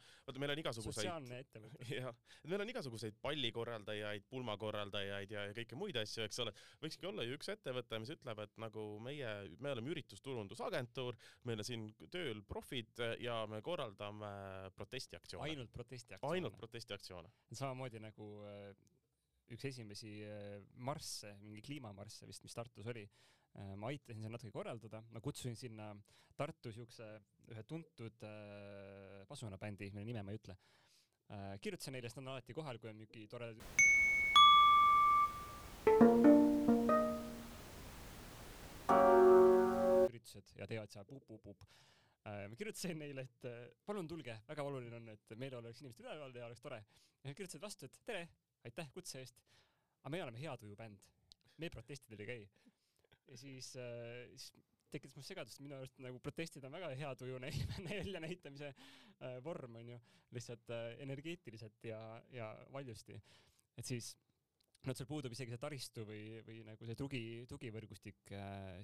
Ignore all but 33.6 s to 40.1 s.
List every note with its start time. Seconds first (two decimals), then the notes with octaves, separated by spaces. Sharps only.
33.79 C#7
34.36 D6
35.87 A4
36.01 A#3
36.24 D4
36.68 A#3
36.89 D#5
38.89 F#2 F#3 A#3 G4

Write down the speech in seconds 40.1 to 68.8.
üritused ja teevad seal pup-pup-pup ma kirjutasin neile, et palun tulge, väga oluline on, et meeleolu oleks inimeste üleval ja oleks tore. ja nad kirjutasid vastu, et tere, aitäh kutse eest. aga me oleme hea tuju bänd, me protestidel ei käi. ja siis, siis tekitas mul segadust, minu arust nagu protestid on väga hea tuju väljanäitamise äh, vorm onju, lihtsalt äh, energeetiliselt ja, ja valjusti. et siis no seal puudub isegi see taristu või, või nagu see tugi, tugivõrgustik äh,